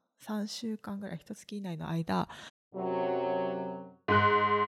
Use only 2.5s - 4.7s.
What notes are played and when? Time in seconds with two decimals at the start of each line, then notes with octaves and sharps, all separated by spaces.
2.75 F#2 C3 F#3
4.08 G#2 F#6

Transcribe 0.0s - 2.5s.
3週間ぐらい、一月以内の間、